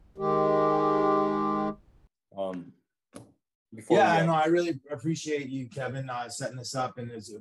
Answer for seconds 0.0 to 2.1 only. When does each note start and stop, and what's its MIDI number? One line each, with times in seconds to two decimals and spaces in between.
0.18 1.69 51
0.18 1.69 56
0.18 1.69 67